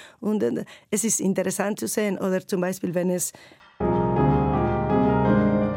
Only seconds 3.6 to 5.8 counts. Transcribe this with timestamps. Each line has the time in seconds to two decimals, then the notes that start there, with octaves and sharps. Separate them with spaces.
3.80 C2 A#2 F3 A#3 D#4 G#4
4.16 D2 D3 G3 C4 G#4
4.53 A#2 G#3 D#4 G4
4.88 D2 C3 G3 C4 D#4 G#4
5.08 A#4
5.25 G#2 D#3 G#3 D4 C5
5.61 D5